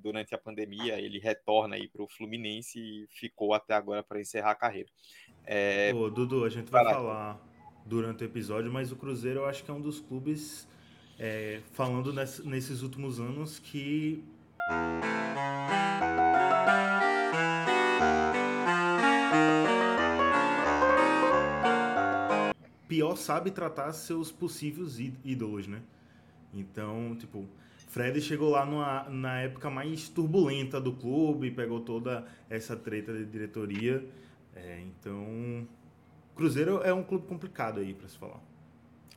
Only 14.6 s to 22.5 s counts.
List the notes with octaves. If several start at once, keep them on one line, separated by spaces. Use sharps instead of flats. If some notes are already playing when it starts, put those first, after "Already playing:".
Already playing: F5
E2
C3 E3 A3
C#3
E3 G3
E2 F#5
F#5
C#3 F#3 F5
E5
G3 F5
A#3 D4 G4
E3
G3 B3 D4 F#4
D#2 F#5
D3 G3 B3
F3
A#3 C#4
D#3 F5
D#5
F#3 A#3 D5
D#5
E2 D5
C#5
C#3 F3 A#3 D4
D5
D2 D#5
C5
C#5
C3 F3 A#3 D#4 D5
C5
D2 C#5
D3 F3 A#3 F#5
G2 F5
F5
D#3 G#3 C5